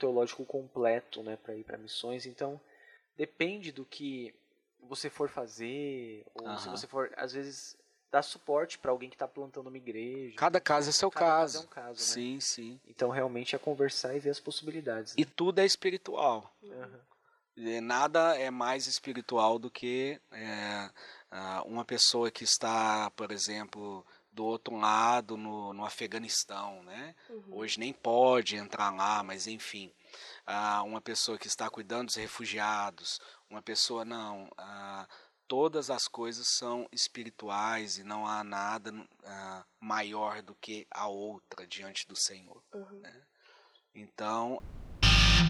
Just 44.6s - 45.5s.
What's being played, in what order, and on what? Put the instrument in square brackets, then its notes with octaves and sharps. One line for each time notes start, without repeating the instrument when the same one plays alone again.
[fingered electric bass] G#1 [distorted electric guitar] F3 G4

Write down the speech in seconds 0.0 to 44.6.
teológico completo, né, para ir para missões. Então, depende do que você for fazer, ou se você for, às vezes dar suporte para alguém que está plantando uma igreja. Cada caso é seu Cada caso. caso é um caso, né? Sim, sim. Então realmente é conversar e ver as possibilidades. Né? E tudo é espiritual. Nada é mais espiritual do que é, uma pessoa que está, por exemplo, do outro lado no, no Afeganistão, né? Uhum. Hoje nem pode entrar lá, mas enfim, uma pessoa que está cuidando dos refugiados, uma pessoa não, todas as coisas são espirituais e não há nada uh, maior do que a outra diante do Senhor. Uhum. Né? Então